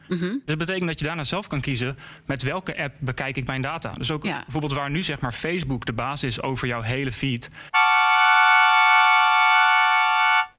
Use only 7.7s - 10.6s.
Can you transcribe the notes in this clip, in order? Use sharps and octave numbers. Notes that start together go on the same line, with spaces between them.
F#5 A5 C#6 D6 F6 F#6